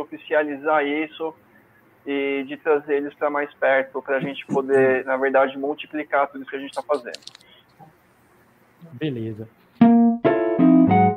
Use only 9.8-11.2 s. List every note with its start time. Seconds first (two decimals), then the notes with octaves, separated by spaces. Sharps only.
9.81 A#3
10.25 E4 F4 A4 C#5
10.59 F3 C4 D#4 E4
10.87 G#2 F#3 G#3 F#5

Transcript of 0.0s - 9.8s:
oficializar isso e de trazer eles para mais perto, para a gente poder, na verdade, multiplicar tudo isso que a gente está fazendo. Beleza.